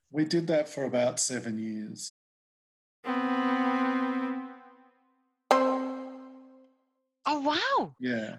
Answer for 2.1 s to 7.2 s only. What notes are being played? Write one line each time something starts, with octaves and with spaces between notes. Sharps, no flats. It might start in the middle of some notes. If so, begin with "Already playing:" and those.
B3 C4
C4 C5